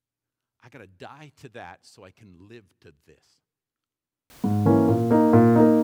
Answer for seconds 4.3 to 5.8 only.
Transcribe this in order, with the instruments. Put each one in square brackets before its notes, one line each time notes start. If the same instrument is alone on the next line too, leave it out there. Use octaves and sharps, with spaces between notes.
[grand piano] G#2
E3 A#3 C#4
A#2
A#3 D#4
A#2
A#3 D#4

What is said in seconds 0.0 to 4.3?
I got to die to that so I can live to this.